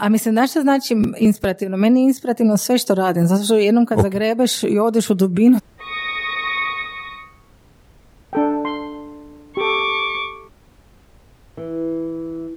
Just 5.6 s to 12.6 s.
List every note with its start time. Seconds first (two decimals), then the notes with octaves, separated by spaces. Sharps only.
5.82 C#6 D#6 A#6
8.33 D4 A4 G5
8.65 C6
9.57 G4 A4 C#6 D6
11.57 E3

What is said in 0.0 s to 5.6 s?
A mislim, znaš što znači inspirativno? Meni je inspirativno sve što radim, zato što jednom kad zagrebeš i odeš u dubinu,